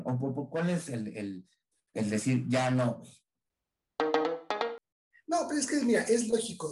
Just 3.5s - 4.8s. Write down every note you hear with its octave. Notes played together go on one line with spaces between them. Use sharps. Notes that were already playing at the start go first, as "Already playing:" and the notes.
D#3
D#3
E3
G#3
A#3